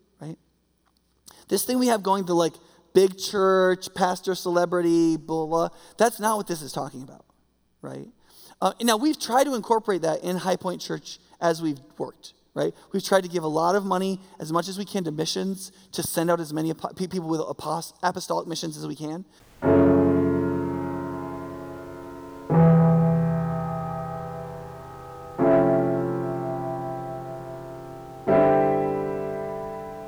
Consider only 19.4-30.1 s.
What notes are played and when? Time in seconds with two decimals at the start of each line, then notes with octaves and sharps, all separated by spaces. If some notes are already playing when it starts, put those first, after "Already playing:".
19.62 F#2 C#3 F3 A3
22.50 E2 C3 E3
25.38 C3 F3 A3 C#4 E4
28.27 D3 G3 C4 E4 G4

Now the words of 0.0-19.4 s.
right? This thing we have going to like big church, pastor celebrity, blah, blah, that's not what this is talking about, right? Uh, now, we've tried to incorporate that in High Point Church as we've worked, right? We've tried to give a lot of money, as much as we can, to missions, to send out as many people with apostolic missions as we can,